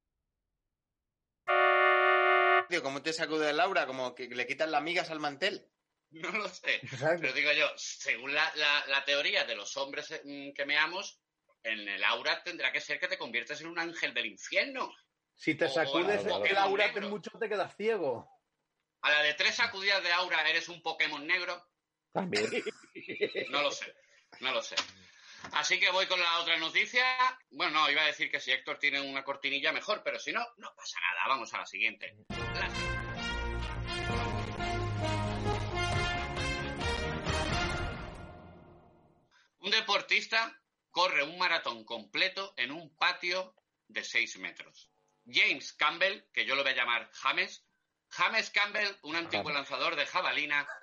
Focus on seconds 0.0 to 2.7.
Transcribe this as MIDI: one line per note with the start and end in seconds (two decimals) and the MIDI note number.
1.48 2.59 66
1.48 2.59 74
1.48 2.59 75
1.48 2.59 77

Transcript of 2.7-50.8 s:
tío, ¿cómo te sacude el aura? Como que le quitan las migas al mantel. No lo sé. Exacto. Pero digo yo, según la, la- la teoría de los hombres mm, que meamos, en el aura tendrá que ser que te conviertes en un ángel del infierno. Si te sacudes o- o- el aura mucho te quedas ciego. A la de tres sacudidas de aura eres un Pokémon negro. También. No lo sé, no lo sé. Así que voy con la otra noticia. Bueno, no, iba a decir que si Héctor tiene una cortinilla mejor, pero si no, no pasa nada. Vamos a la siguiente. La- Un deportista corre un maratón completo en un patio de 6 metros. James Campbell, que yo lo voy a llamar James, James Campbell, un antiguo lanzador de jabalina,